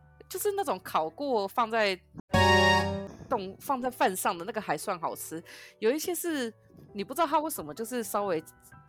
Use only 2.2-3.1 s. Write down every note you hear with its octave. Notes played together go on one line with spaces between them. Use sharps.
F#2 E3 G3 F#4 C#5 G#5 A#5